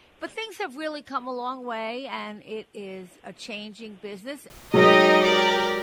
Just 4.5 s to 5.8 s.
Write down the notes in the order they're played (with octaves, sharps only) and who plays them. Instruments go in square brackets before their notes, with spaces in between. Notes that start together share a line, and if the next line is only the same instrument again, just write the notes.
[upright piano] F#3 G#3 [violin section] D#4 G4 A#4 D#5
[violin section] G4 A#4 D5